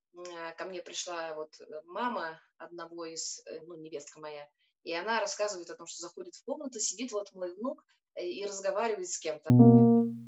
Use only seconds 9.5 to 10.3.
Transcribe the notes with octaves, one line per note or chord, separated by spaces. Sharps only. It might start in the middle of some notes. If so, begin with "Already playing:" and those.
Already playing: B2
A#3